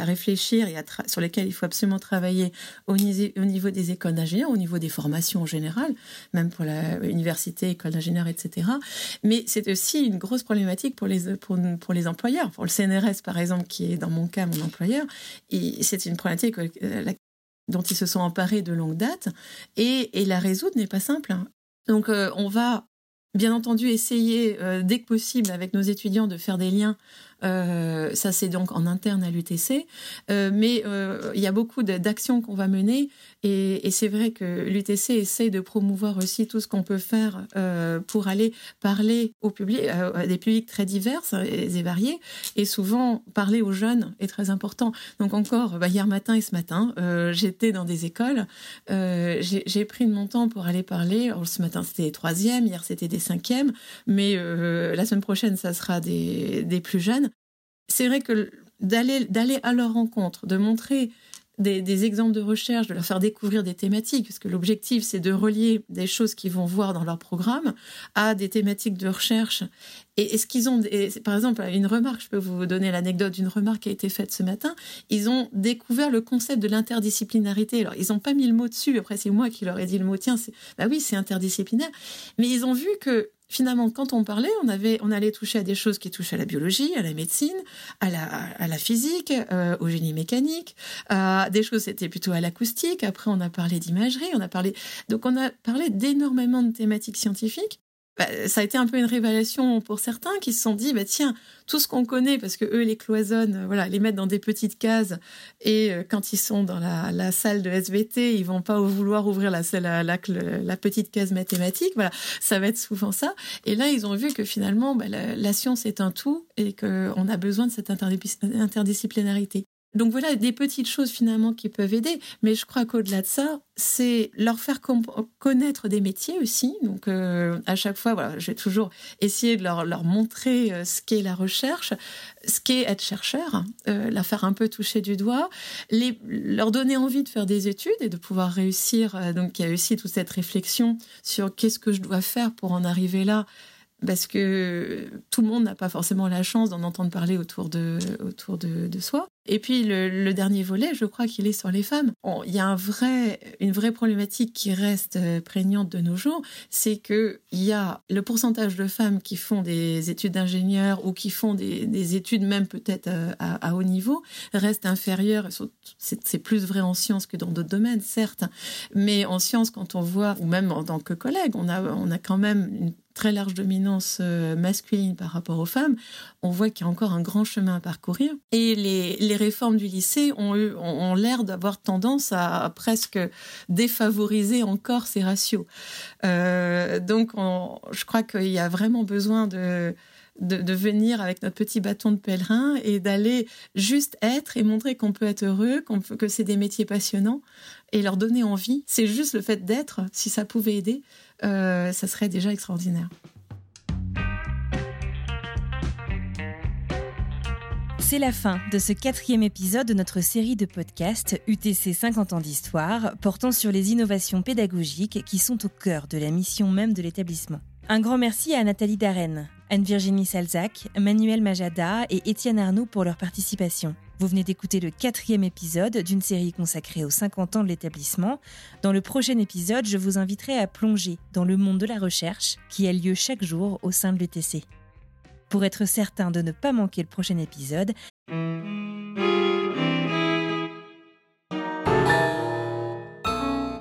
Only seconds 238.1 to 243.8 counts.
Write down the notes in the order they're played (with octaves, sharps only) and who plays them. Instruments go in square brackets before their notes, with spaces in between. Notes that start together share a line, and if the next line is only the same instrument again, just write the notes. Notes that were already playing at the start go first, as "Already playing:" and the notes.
[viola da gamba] E3
G#3
G3 F4 G#4
E3 C4 D4
E4 G#4
[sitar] F#3 A#3 D#4
[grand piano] A1 G#4 A5 [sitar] E2 A4 [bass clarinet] C3 [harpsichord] F#3
[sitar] D#3 G#3 [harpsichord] E4 A#4 B4 [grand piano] G#5 A#5 A6
[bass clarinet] A#2
[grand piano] B1 E6 [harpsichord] A4 D#6
[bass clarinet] C#4